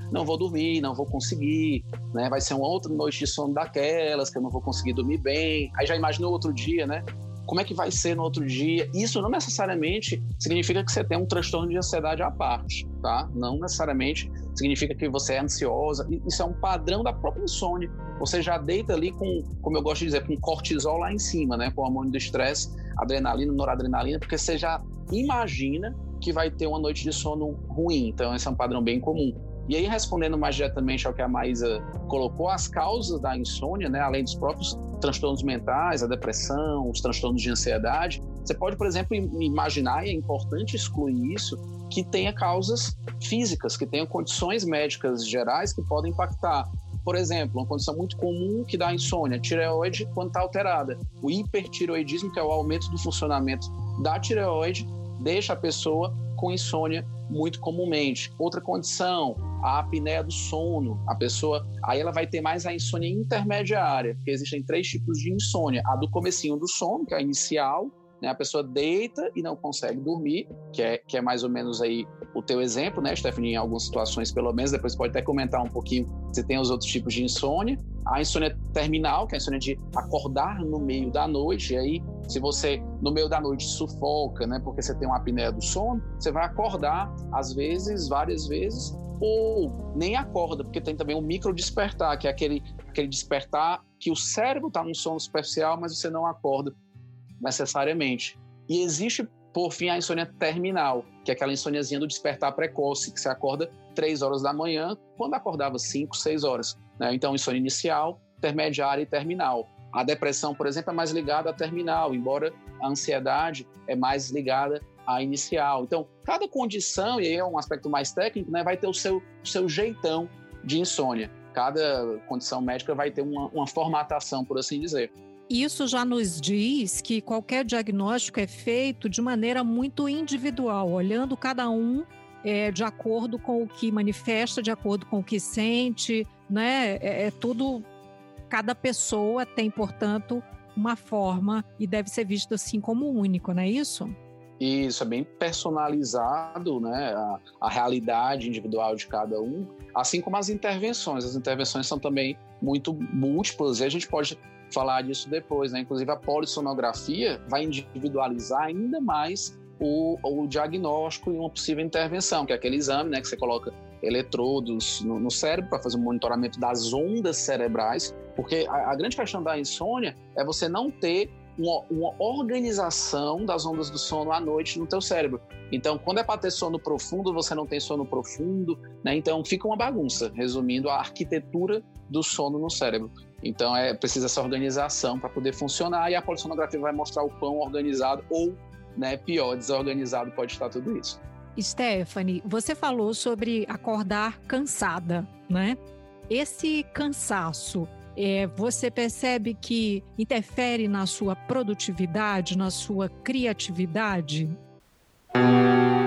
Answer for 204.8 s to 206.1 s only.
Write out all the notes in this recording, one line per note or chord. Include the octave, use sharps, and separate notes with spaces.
B2 F#4 G4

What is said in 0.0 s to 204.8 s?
Não vou dormir, não vou conseguir, né? Vai ser uma outra noite de sono daquelas que eu não vou conseguir dormir bem. Aí já imaginou outro dia, né? Como é que vai ser no outro dia. Isso não necessariamente significa que você tem um transtorno de ansiedade à parte, tá? Não necessariamente significa que você é ansiosa. Isso é um padrão da própria insônia. Você já deita ali com, como eu gosto de dizer, com cortisol lá em cima, né? Com hormônio do estresse, adrenalina, noradrenalina, porque você já imagina que vai ter uma noite de sono ruim. Então, esse é um padrão bem comum. E aí, respondendo mais diretamente ao que a Maísa colocou, as causas da insônia, né, além dos próprios transtornos mentais, a depressão, os transtornos de ansiedade, você pode, por exemplo, imaginar, e é importante excluir isso, que tenha causas físicas, que tenha condições médicas gerais que podem impactar. Por exemplo, uma condição muito comum que dá insônia, tireoide quando está alterada. O hipertireoidismo, que é o aumento do funcionamento da tireoide, deixa a pessoa com insônia muito comumente. Outra condição, a apneia do sono. A pessoa, aí ela vai ter mais a insônia intermediária, porque existem três tipos de insônia. A do comecinho do sono, que é a inicial, né? A pessoa deita e não consegue dormir, que é, que é mais ou menos aí o teu exemplo, né, Stephanie, em algumas situações pelo menos, depois pode até comentar um pouquinho se tem os outros tipos de insônia. A insônia terminal, que é a insônia de acordar no meio da noite, e aí se você no meio da noite sufoca, né, porque você tem uma apneia do sono, você vai acordar às vezes, várias vezes, ou nem acorda, porque tem também um micro despertar, que é aquele, aquele despertar que o cérebro está num sono superficial, mas você não acorda necessariamente. E existe, por fim, a insônia terminal, que é aquela insôniazinha do despertar precoce, que você acorda três horas da manhã, quando acordava cinco, seis horas. Né? Então, insônia inicial, intermediária e terminal. A depressão, por exemplo, é mais ligada à terminal, embora a ansiedade é mais ligada à inicial. Então, cada condição, e aí é um aspecto mais técnico, né, vai ter o seu, o seu jeitão de insônia. Cada condição médica vai ter uma, uma formatação, por assim dizer. Isso já nos diz que qualquer diagnóstico é feito de maneira muito individual, olhando cada um é, de acordo com o que manifesta, de acordo com o que sente, né? É, é tudo. Cada pessoa tem, portanto, uma forma e deve ser visto assim como único, não é isso? Isso é bem personalizado, né? A, a, realidade individual de cada um, assim como as intervenções. As intervenções são também muito múltiplas e a gente pode falar disso depois, né? Inclusive a polissonografia vai individualizar ainda mais o, o diagnóstico e uma possível intervenção, que é aquele exame né, que você coloca eletrodos no, no cérebro para fazer o um monitoramento das ondas cerebrais, porque a, a, grande questão da insônia é você não ter uma, uma, organização das ondas do sono à noite no teu cérebro. Então, quando é para ter sono profundo, você não tem sono profundo, né? Então fica uma bagunça, resumindo a arquitetura do sono no cérebro. Então é precisa essa organização para poder funcionar e a polissonografia vai mostrar o quão organizado ou, né, pior, desorganizado pode estar tudo isso. Stephanie, você falou sobre acordar cansada, né? Esse cansaço, é, você percebe que interfere na sua produtividade, na sua criatividade?